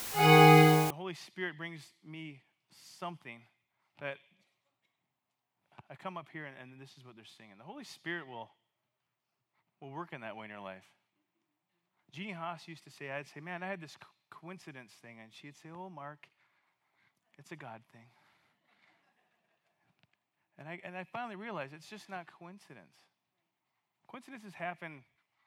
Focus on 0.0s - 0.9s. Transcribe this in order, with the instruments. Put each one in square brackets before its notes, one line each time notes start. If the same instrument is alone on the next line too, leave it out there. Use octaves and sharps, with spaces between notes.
[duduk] D#3 [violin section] G#4 F#5